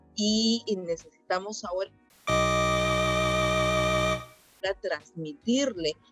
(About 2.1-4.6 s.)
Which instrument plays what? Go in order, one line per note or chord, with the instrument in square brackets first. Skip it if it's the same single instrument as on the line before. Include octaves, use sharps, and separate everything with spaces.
[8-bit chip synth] B1 D#5 D6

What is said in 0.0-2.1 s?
y, necesitamos ahora